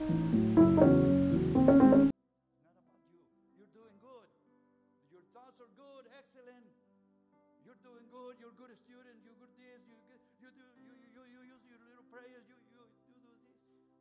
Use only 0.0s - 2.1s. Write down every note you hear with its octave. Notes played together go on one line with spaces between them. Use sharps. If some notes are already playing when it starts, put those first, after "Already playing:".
Already playing: D#4
A1
A2 F#3
F#1 E4
D#4
E2 C#3 F#3 C#4
F#1
E2 C#3 F#3
D#2 C4
C#4
D#3 G#3 C4
C#4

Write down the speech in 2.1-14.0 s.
It's not about you. You're doing good. Your thoughts are good, excellent. You're doing good. You're a good student. You're good this. You, you do. You, you, you, use your little prayers. You, you, you do this.